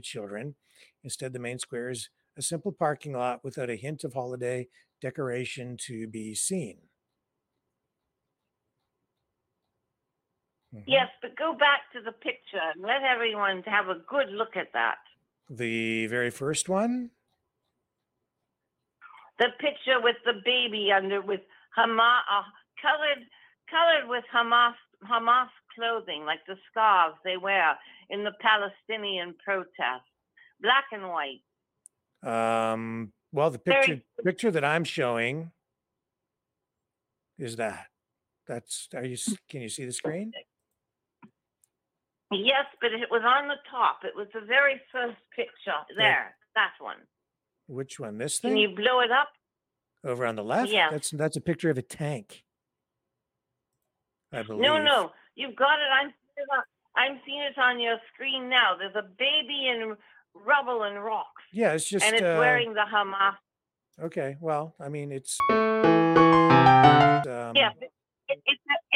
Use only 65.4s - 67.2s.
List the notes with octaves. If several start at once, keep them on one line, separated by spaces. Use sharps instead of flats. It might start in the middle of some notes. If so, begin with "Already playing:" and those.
Already playing: C#6
A3
E3
E3 C#6
C6
C3 G#5
G5
D3 F#5
F5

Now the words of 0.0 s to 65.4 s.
children. Instead, the main square is a simple parking lot without a hint of holiday decoration to be seen. Mhm. Yes, but go back to the picture and let everyone have a good look at that. The very first one, The picture with the baby under with Hamas uh, colored colored with Hamas Hamas clothing, like the scarves they wear in the Palestinian protests, black and white. um, well, the Very- picture picture that I'm showing is that. That's are you? Can you see the screen? Yes, but it was on the top. It was the very first picture. There, that one. Which one? This thing? Can you blow it up? over on the left. Yeah. That's that's a picture of a tank. I believe. No, no, you've got it. I'm seeing it on, I'm seeing it on your screen now. There's a baby in rubble and rocks, Yeah, it's just. and it's uh, wearing the Hamas. Okay, well, I mean, it's.